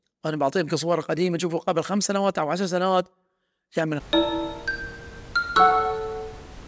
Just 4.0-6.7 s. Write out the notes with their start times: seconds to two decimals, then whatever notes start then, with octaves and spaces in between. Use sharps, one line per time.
4.13 E4 A#4 D5 A5
4.68 G6
5.36 F6
5.56 A4 C#5 F#5 C#6 E6 F#6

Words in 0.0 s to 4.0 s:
أنا بعطيكم صور قديمة شوفوا قبل خمس سنوات أو عشر سنوات. يعني من